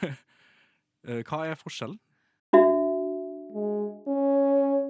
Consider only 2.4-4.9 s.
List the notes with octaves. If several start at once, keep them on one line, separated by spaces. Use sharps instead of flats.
D4 F#4 E5
G#3
C#4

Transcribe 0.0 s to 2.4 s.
Hva er forskjellen?